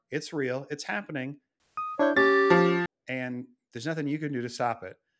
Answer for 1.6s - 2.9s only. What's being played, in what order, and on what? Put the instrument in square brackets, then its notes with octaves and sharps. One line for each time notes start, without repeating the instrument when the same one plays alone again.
[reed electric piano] D#6
[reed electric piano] D4 E4 G6 [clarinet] C#5
[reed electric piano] C#4 [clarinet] G4 [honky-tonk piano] A6
[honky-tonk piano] F3